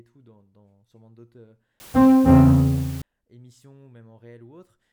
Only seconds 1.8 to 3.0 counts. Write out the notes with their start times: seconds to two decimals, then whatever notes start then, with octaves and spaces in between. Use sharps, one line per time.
1.95 C4
2.25 E2 C#3 C4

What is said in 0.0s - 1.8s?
et tout dans, dans sûrement d'autres euh,